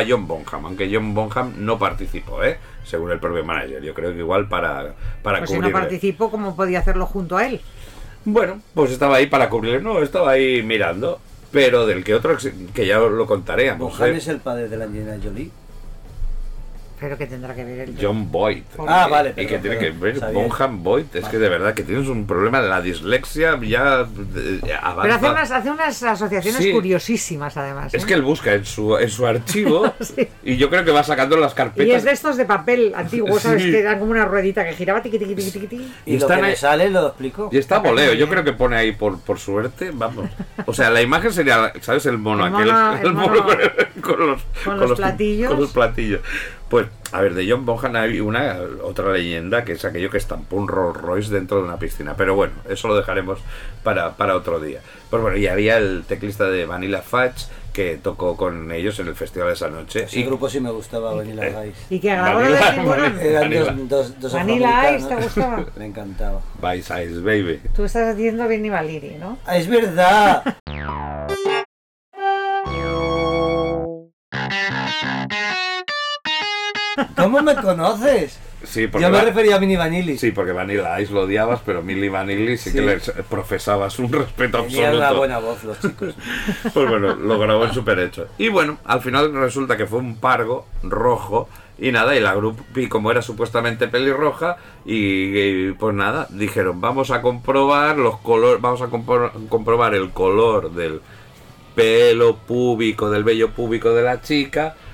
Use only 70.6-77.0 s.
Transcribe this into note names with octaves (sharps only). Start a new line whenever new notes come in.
D2
B5
G4
C#3 A#3 G4 A4
G4 G5
C#2 E3 C#6
C2
G3
C2
D#4
C2
G#3
F#4
D5
D#4
G#4
G#4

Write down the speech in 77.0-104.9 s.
¿Cómo me conoces? Sí, porque Yo me va- refería a Mini Vanilli. Sí, porque Vanilla Ice lo odiabas, pero Milli Vanilli sí, que les profesabas un respeto Tenían absoluto. una buena voz los chicos. Pues bueno, lo grabó en super hecho. Y bueno, al final resulta que fue un pargo rojo. Y nada, y la grupi, como era supuestamente pelirroja, y, y, pues nada, dijeron, vamos a comprobar los colores, vamos a compro- comprobar el color del pelo púbico, del vello púbico de la chica,